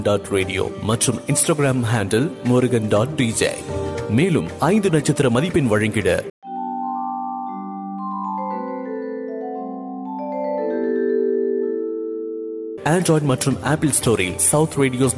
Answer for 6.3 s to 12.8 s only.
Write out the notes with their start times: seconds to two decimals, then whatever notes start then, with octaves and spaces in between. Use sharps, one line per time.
6.43 F#3 B3 D4 F#4 G5
6.56 A5
6.82 C6
6.95 D6
7.47 G3 D4 F#4
7.98 C6
8.11 B5
8.24 A5
8.38 C5
8.50 A3 C4 F#4 B4
8.68 C5
8.85 A4
9.02 B4
9.28 E5
9.41 F#5
9.54 G3 C4 F#4
10.05 A5
10.19 D5
10.32 C5
10.44 B4
10.58 B3 E4 A4
10.70 G4
10.84 A4
10.96 G4
11.09 A4
11.61 A3 E4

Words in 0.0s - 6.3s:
dot radio மற்றும் Instagram handle Murugan dot DJ மேலும் ஐந்து நட்சத்திர மதிப்பெண் வழங்கிட